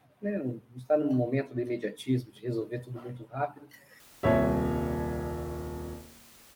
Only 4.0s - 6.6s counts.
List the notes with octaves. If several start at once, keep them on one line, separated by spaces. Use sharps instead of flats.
D#1 C2 C#5 E5